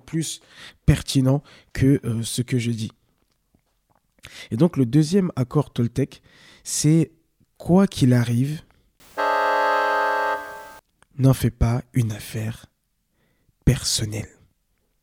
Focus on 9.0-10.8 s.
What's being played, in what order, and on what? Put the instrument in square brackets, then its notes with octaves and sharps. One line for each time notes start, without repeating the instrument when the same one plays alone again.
[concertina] D4 G#4 C5 C#5 D#5 E5